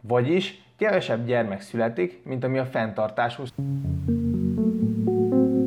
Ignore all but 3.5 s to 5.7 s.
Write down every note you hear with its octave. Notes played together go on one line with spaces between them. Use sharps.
C#3
F2
A#3
F#3
A3
A2
F#4
C4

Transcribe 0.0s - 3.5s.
Vagyis kevesebb gyermek születik, mint ami a fenntartáshoz